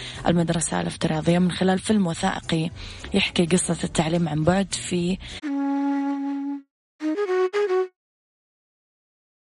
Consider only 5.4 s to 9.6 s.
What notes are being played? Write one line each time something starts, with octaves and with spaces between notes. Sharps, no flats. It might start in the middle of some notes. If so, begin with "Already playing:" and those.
D#4
C#4
D#4
G#4
F#4
G#4
F#4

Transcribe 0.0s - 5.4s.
المدرسة الافتراضية من خلال فيلم وثائقي يحكي قصة التعليم عن بعد في